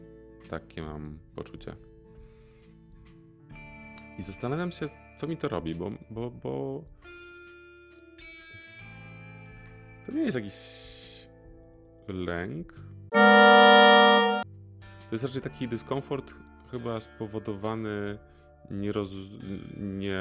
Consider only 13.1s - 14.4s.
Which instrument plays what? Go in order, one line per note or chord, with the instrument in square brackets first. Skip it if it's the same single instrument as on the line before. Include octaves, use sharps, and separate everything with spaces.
[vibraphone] G#3 [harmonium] B3 D5 [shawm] A#4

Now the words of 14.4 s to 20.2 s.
To jest raczej taki dyskomfort, chyba spowodowany nieroz...